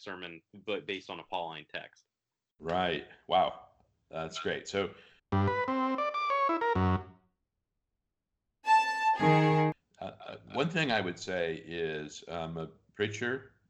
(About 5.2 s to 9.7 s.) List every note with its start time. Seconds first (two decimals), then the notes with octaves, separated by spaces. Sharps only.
5.32 G2
5.48 B4
5.68 C4
5.98 D5
6.14 D6
6.30 C#5
6.49 E4
6.61 A#4
6.75 F#2
8.66 A5
9.17 D#3 G#4